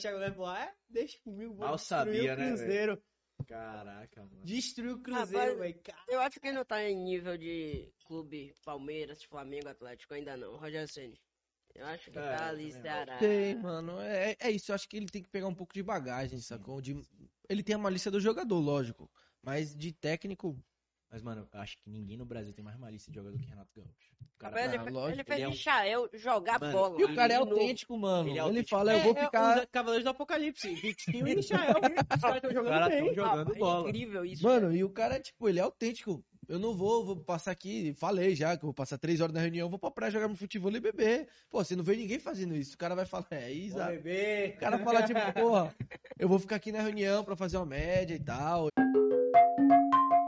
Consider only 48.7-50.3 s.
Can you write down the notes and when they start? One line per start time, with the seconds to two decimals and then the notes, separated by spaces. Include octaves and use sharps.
48.77 C4
48.94 G#4
49.11 B4
49.34 F5
49.58 C#4
49.70 F5
49.92 C6
50.11 F5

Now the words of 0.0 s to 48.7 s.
Thiago Neves falou, é, deixa comigo, vou Mal destruir sabia, o né, Cruzeiro. Caraca, mano. Destruiu o Cruzeiro, velho. Cara, Eu acho que ele não tá em nível de clube Palmeiras, Flamengo, Atlético, ainda não. Rogério Ceni. Eu acho que É, tá ali, Ceará. Tem, mano. É, é isso. Eu acho que ele tem que pegar um pouco de bagagem, sacou? De... Ele tem a malícia do jogador, lógico. Mas de técnico. Mas, mano, eu acho que ninguém no Brasil tem mais malícia de jogador que Renato Gaúcho. O cara, Rapaz, ele, Ah, fe- lógico, ele fez ele é um- Michael jogar Mano, bola. E o cara é novo. autêntico, mano. Ele Ele, é autêntico. fala, eu vou É, é, ficar. os Cavaleiros do Apocalipse. Vitinho e Michael. Os caras estão jogando caras bem. jogando Rapaz, bola. É incrível isso. Mano, e o cara, tipo, ele é autêntico. Eu não vou, vou passar aqui, falei já que eu vou passar três horas na reunião, vou pra praia jogar no futebol e beber. Pô, você não vê ninguém fazendo isso. O cara vai falar, é, bebê. O cara fala, tipo, porra, eu vou ficar aqui na reunião pra fazer uma média e tal.